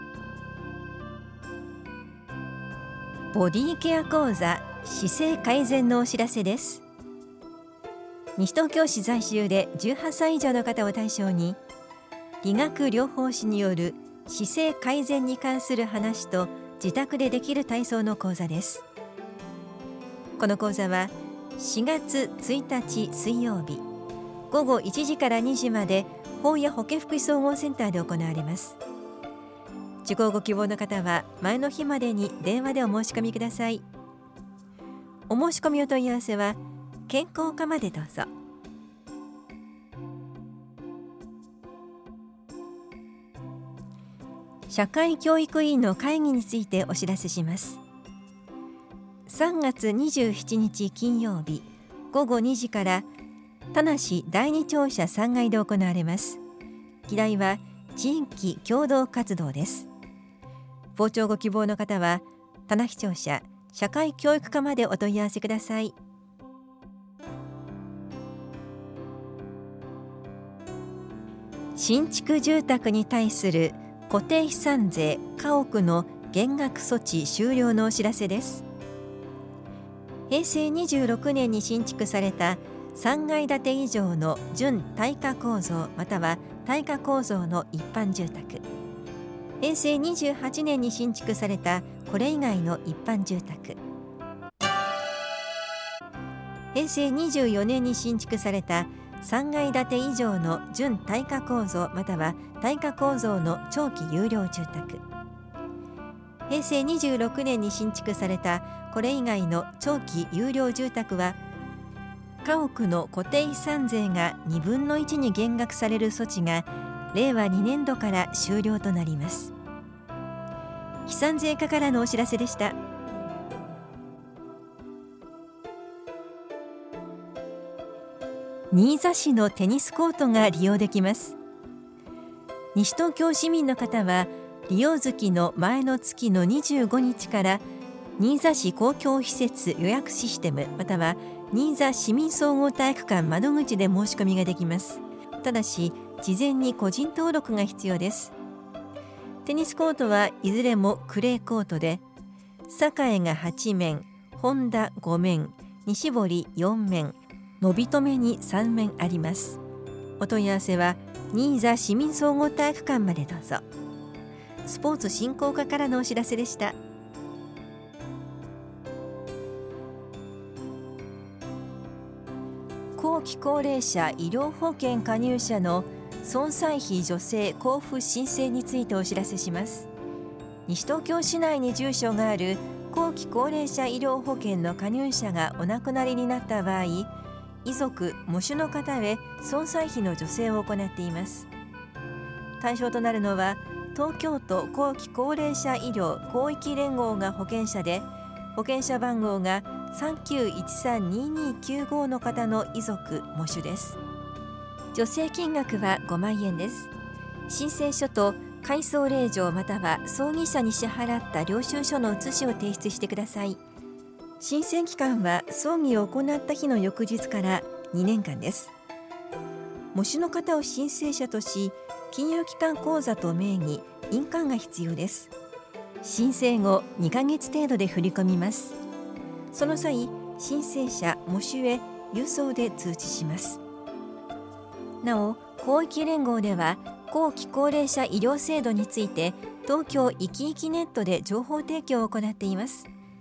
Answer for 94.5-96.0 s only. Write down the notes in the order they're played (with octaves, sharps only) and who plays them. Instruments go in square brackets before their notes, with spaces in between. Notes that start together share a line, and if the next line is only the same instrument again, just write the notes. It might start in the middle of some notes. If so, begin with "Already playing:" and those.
[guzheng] G4 D5 F5 [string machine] E5 G#5 F#6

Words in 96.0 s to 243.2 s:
平成24年に新築された 3階建て以上の準耐火構造または耐火構造の長期有料住宅。平成26年に新築されたこれ以外の長期有料住宅は 家屋の固定資産税が2分の1に減額される措置が 令和2年度から終了となります。飛散税課からのお知らせでした。新座市のテニスコートが利用できます。西東京市民の方は 利用月の前の月の25日から 新座市公共施設予約システムまたは新座市民総合体育館窓口で申し込みができます。ただし事前に個人登録が必要です。テニスコートはいずれもクレーコートで 栄が8面 本田5面 西堀4面 伸び止めに3面あります。お問い合わせは新座市民総合体育館までどうぞ。スポーツ振興課からのお知らせでした。期高齢者医療保険加入者の損災費助成交付申請についてお知らせします。西東京市内に住所がある後期高齢者医療保険の加入者がお亡くなりになった場合遺族喪主の方へ損災費の助成を行っています。対象となるのは東京都後期高齢者医療広域連合が保険者で保険者番号が 39132295の方の遺族喪主です。助成金額は5万円です。申請書と回送令状または葬儀社に支払った領収書の写しを提出してください。申請期間は葬儀を行った日の翌日から 2年間です。喪主の方を申請者とし金融機関口座と名義印鑑が必要です。申請後2ヶ月程度で振り込みます。その際申請者喪主へ郵送で通知します。なお広域連合では後期高齢者医療制度について東京いきいきネットで情報提供を行っています。